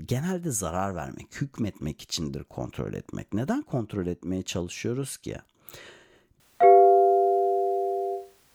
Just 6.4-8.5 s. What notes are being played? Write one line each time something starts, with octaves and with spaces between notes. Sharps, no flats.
G4 B4 F5